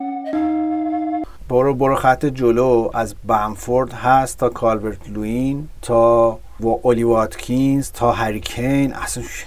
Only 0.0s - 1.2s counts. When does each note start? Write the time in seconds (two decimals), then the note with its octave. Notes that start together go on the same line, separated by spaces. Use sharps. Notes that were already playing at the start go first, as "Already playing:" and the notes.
Already playing: C#4 F#5
0.25 D#5
0.33 D#4 F5